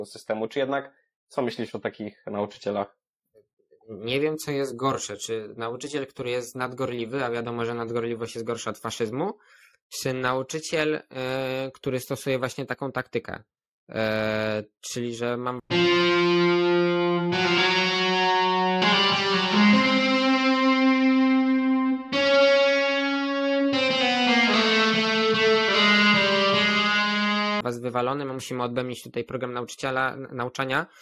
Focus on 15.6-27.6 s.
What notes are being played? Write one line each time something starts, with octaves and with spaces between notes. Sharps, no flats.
F3
F#3
F3
F#3
G#3
G3
G3
F#3
G#3
C4
C#4
C4
C4
B3
A#3
G#3
A3
A3
A3
G3
G#3
G3
G#3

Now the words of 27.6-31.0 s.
was wywalony, my musimy odbębnić tutaj program nauczyciela, nauczania